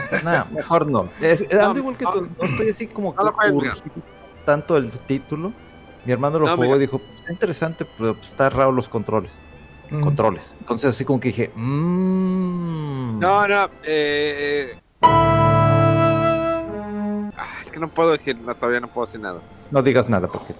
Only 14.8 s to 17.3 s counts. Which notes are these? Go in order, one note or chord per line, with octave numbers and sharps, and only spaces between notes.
C2 A2 D3 E4 B5
G#3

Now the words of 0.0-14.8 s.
nah, mejor no. Es, no, igual que tú, no estoy así como que tanto el título. Mi hermano lo jugó y dijo, está interesante, pero pues, está raro los controles. Mm. Controles. Entonces así como que dije, mmm. No, no, eh,